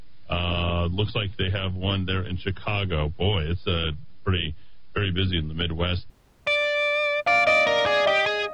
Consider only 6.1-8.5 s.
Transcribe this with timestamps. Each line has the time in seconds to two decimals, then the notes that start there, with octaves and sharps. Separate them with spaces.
6.47 D5
7.26 D5 F5
7.47 D5 D#5
7.66 A#4 D5
7.86 G#4 D5
8.06 G4 D#5
8.26 G#4